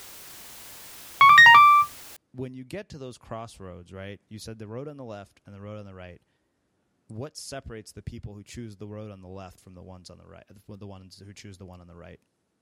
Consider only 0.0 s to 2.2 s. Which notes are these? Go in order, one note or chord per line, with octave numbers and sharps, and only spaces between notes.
C#6
D6
A#6
A#5
D6